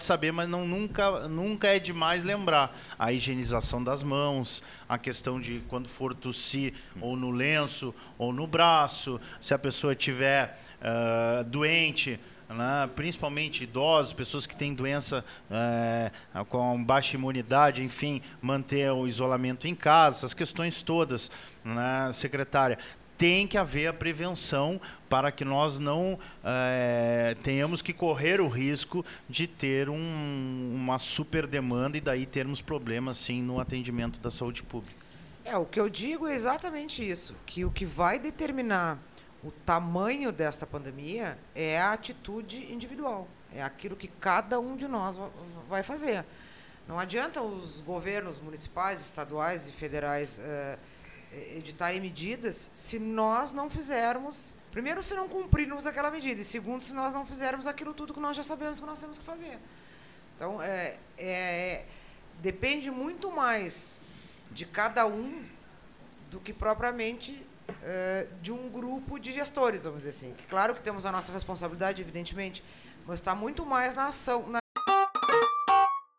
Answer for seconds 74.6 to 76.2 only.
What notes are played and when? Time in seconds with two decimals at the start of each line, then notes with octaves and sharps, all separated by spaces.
74.76 D#6
74.87 G4 D6
75.15 D#6
75.23 D6
75.29 C#5
75.31 A#4 D#6
75.42 D6
75.68 G4 C#6